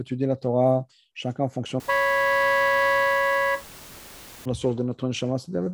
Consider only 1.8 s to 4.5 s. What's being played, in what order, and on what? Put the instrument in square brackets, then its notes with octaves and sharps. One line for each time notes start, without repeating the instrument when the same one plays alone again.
[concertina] C#5 B5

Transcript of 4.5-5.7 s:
de la source de notre neshama, c'est-à-dire